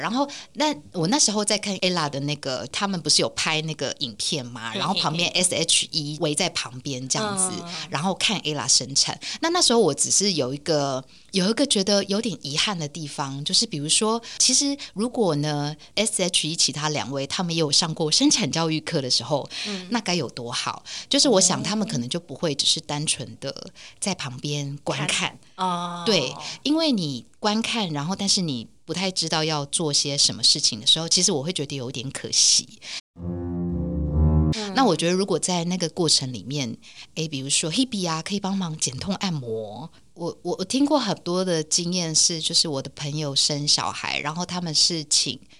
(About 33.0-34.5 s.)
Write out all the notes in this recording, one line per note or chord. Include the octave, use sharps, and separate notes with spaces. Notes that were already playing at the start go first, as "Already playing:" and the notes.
F2
D2
D#2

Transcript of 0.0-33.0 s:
然后，那我那时候在看 ella 的那个，他们不是有拍那个影片嘛？然后旁边 SHE 围在旁边这样子嗯，然后看 ella 生产。那那时候我只是有一个有一个觉得有点遗憾的地方，就是比如说，其实如果呢 SHE 其他两位他们也有上过生产教育课的时候，那该有多好！就是我想他们可能就不会只是单纯的在旁边观看。哦，对，因为你观看，然后但是你不太知道要做些什么事情的时候，其实我会觉得有点可惜。